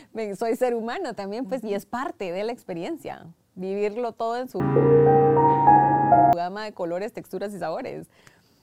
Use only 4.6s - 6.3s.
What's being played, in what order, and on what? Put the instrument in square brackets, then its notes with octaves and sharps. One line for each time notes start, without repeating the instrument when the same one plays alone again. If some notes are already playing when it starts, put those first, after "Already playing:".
Already playing: [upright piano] E2 C#3 G3
[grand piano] A#4
G5
A#5
G#5
F5